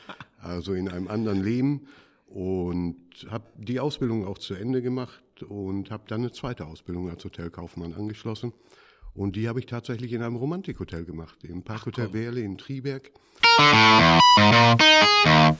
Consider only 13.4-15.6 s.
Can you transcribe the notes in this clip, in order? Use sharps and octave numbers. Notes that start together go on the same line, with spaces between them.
A#4
D3
A2
E2
B5
G#2
A#2
D#4
G#4
D#2